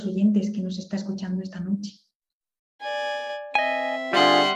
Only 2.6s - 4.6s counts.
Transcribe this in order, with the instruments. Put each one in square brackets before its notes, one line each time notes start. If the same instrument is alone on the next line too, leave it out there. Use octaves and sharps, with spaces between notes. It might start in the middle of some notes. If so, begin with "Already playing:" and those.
[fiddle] D5 G#5
[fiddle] C4 E5 [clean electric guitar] D#5 G#5
[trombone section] D3 F4 G#4 [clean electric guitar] G3 [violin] F#5 C6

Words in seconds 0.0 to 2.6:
oyentes que nos está escuchando esta noche.